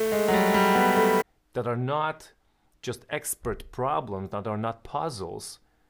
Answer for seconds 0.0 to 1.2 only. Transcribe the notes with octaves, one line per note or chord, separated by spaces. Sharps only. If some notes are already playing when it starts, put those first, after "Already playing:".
Already playing: A3
G#3
F#3
G3
G3
B3
A3